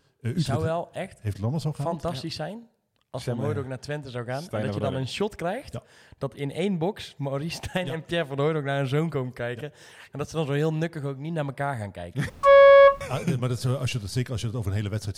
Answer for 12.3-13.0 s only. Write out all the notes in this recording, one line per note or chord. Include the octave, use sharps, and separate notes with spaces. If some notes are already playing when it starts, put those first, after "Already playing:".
C#5